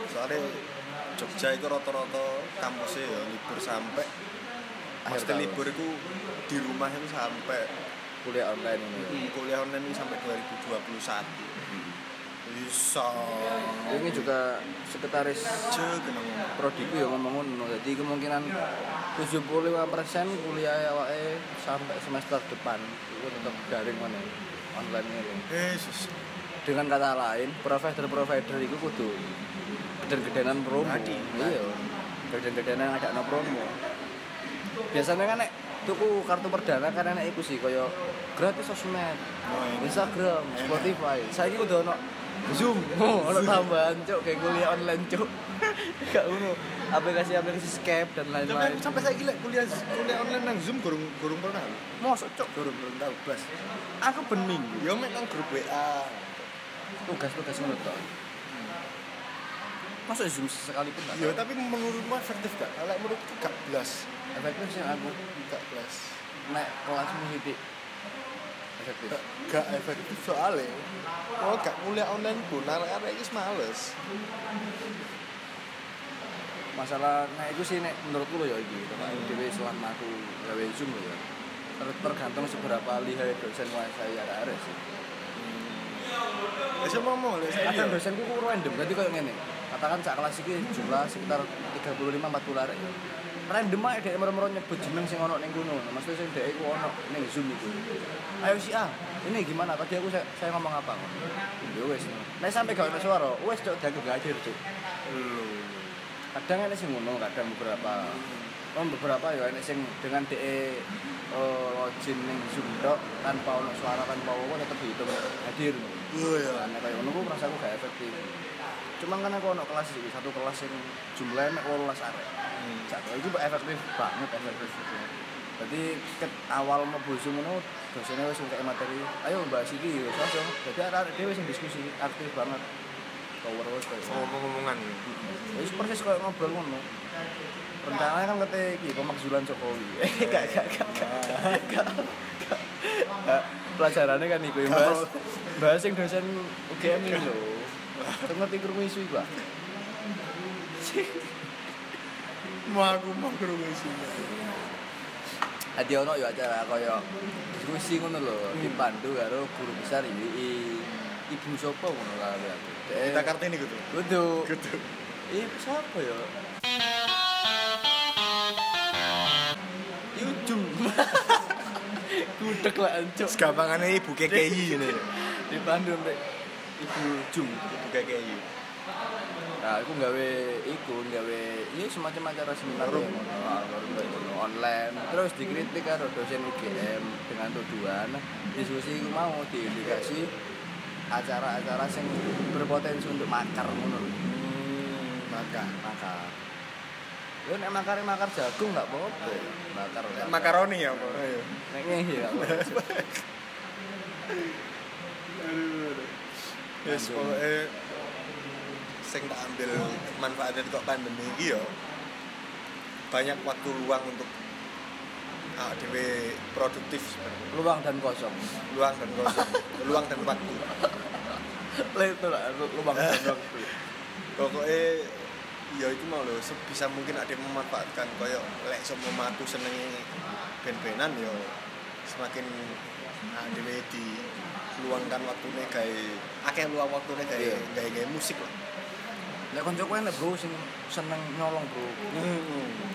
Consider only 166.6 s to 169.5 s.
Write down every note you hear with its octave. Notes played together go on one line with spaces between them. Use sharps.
B3
A#3
F#4
A3
D4
G#3
A5
F4
F2
D3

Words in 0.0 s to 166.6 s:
Soalnya Jogja itu rata-rata kampusnya ya libur sampai Pasti libur itu di rumah itu sampai kuliah online ini? Hmm, kuliah online itu sampai 2021 bisa ini juga sekretaris prodiku ya ngomong ngono. Jadi kemungkinan 75% kuliah awake sampai semester depan. Itu tetap daring mana online ini. Yesus. Dengan kata lain provider-provider itu kudu geden-gedenan promo. Iya. Geden-gedenan ada no promo. Biasanya kan nek tuku kartu perdana kan enak iku sih kaya gratis sosmed Oh, iya. Instagram Spotify. Saya ini udah ono Zoom oh, ono tambahan cok kayak kuliah online cok gak ngono aplikasi-aplikasi Skype dan lain-lain. sampai saya gila kuliah kuliah online nang Zoom gurung gurung pernah? Mosok cok Gurung gurung tahu blas. aku ben minggu Ya mek nang grup WA. tugas-tugas ngono Masa Zoom sekalipun gak Ya tapi menurutmu efektif gak? Kalau menurutku gak blas. efektif sih aku Gak blas. nek kelas musik efektif Gak, efektif soalnya kalau gak kuliah online pun arek-arek iki males. masalah nah itu sih nek menurutku loh ya iki tekan dhewe selama aku gawe zoom loh ya Ter- tergantung seberapa lihai dosen menguasai arek-arek sih Sama mau? Saya kadang dosenku ku random berarti kayak ngene. Katakan sak kelas iki jumlah sekitar 35 40 arek random aja dhek merem-merem nyebut jeneng sing ono ning kono. Maksudnya sing dhek iku ono ning zoom iku. Ayo si A ini gimana? Tadi aku saya, saya ngomong apa? Ya wes nek sampai gak ono suara wes cok dagu gak ajar cok. Kadang ada sing ngono kadang beberapa oh beberapa ya ada sing dengan DE uh, login ning zoom tok tanpa ono suara tanpa apa tetep dihitung hadir Oh ya. Karena kayak ngono ku merasa aku gak efektif. Cuma kan aku ono kelas iki, satu kelas yang jumlahnya mek 18 arek. Satu itu efektif banget efektif. Jadi ket awal mau Zoom ngono dosennya wis kayak materi, ayo bahas iki wis langsung. Jadi arek dhewe sing diskusi aktif banget. Power wis kayak ngono. Ngomong-ngomongan. Wis persis kayak ngobrol ngono. Rencananya kan kata iki pemakzulan Jokowi. Gak gak gak gak. gak. Gak. Pelajarannya kan iku yang bahas bahas yang dosen UGM ini lho. Ngerti krungu isu iku? Mau aku mau kerungu sih. Adi ono ya acara kaya diskusi ngono lho, dipandu karo guru besar IWI. Ibu sapa ngono lah aku. Kita kartini gitu. Kudu. Gitu. Ibu sapa